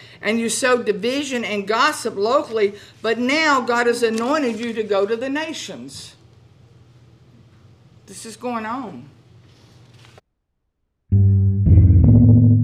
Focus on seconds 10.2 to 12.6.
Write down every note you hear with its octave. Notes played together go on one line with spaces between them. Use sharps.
G2
C2 F2 G#2 D#3
A2 D#3 A#3 B3